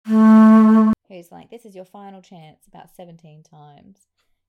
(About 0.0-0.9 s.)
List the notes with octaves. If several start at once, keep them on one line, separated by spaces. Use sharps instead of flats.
A3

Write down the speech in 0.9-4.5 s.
who's like, "This is your final chance," about seventeen times.